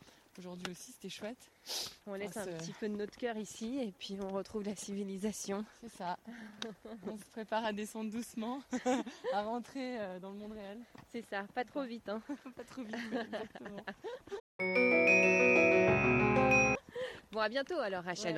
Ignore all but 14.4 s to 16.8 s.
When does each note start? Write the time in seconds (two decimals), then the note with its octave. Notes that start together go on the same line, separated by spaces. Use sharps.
14.59 F#3 C#7
14.75 B3 D7
14.91 E4 D7
15.07 F#3 D#7
15.23 F#3 E7
15.39 B3
15.56 E4
15.71 F#3
15.87 C#2
16.04 B2
16.19 G#3
16.36 C4
16.51 D#7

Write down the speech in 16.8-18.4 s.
Bon, à bientôt alors, Rachel.